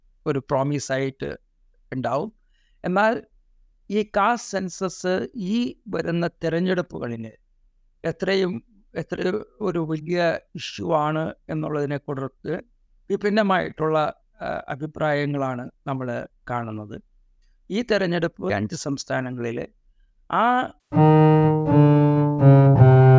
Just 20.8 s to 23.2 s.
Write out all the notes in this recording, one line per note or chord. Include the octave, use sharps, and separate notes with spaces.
D#3
D3
C#3
C3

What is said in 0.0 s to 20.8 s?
ഒരു പ്രോമിസ് ആയിട്ട് ഉണ്ടാവും. എന്നാൽ ഈ കാസ്റ്റ് സെൻസസ് ഈ വരുന്ന തിരഞ്ഞെടുപ്പുകളിൽ എത്രയും എത്ര ഒരു വലിയ ഇഷ്യൂ ആണ് എന്നുള്ളതിനെ കുറിച്ച് വിഭിന്നമായിട്ടുള്ള അഭിപ്രായങ്ങളാണ് നമ്മൾ കാണുന്നത്. ഈ തെരഞ്ഞെടുപ്പ് അഞ്ച് സംസ്ഥാനങ്ങളിൽ ആ